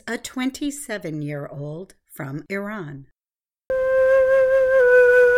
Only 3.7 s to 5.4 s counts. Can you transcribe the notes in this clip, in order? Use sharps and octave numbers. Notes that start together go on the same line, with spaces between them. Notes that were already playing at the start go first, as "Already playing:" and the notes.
Already playing: C5
B4